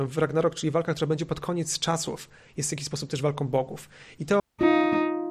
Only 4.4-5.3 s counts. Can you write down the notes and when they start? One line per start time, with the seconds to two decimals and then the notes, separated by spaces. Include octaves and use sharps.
4.60 D#4 F4